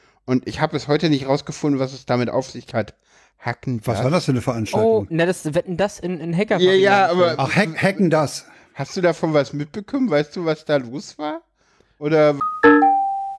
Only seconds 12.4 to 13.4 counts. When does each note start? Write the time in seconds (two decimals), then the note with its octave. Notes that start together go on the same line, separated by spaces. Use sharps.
12.41 D#6
12.63 D4 A#4 A5 E6 G#6 A6
12.82 G5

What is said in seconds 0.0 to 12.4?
Und ich habe bis heute nicht rausgefunden, was es damit auf sich hat. Hacken. was war das für eine Oh, Veranstaltung? na, das wetten das in, in Hacker. Ja, ja, aber Ach, hack, hacken das. hast du davon was mitbekommen? Weißt du, was da los war? Oder